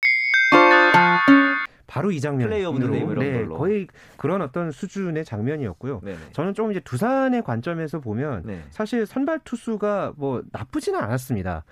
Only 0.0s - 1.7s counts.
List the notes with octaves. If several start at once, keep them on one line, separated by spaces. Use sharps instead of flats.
C7 C#7
G6
D4 F4 C5 C#6 F6
D#6 F#6 A6
F3
C#4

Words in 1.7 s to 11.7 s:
바로 이 장면. play of 네, 네, 거의 그런 어떤 수준의 장면이었고요. 네네. 저는 조금 이제 두산의 관점에서 보면 네. 사실 선발 투수가 뭐 나쁘지는 않았습니다.